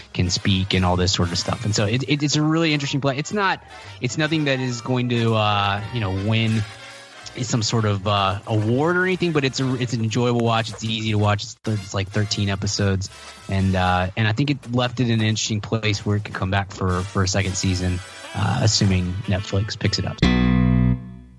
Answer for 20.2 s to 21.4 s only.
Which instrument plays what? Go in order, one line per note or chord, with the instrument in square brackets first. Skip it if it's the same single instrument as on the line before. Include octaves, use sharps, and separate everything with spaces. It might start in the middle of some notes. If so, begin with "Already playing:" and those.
[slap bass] B1 B2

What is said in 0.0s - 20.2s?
can speak and all this sort of stuff. And so it, it, it's a really interesting play. It's not, it's nothing that is going to, uh, you know, win some sort of uh, award or anything, but it's a, it's an enjoyable watch. It's easy to watch. It's, it's like 13 episodes, and uh, and I think it left it in an interesting place where it could come back for for a second season. Uh, assuming Netflix picks it up.